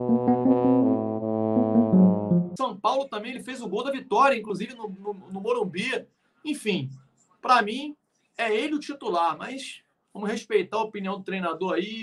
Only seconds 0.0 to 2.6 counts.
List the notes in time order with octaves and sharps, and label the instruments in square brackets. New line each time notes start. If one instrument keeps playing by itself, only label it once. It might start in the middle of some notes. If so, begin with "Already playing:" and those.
Already playing: [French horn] B2
[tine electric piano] A#3
B3
[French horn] B2 [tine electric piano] C4
[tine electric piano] C4
[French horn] A2
A2
[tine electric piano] B3
A#3
[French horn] G#2 [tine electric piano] F#3
[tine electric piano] F3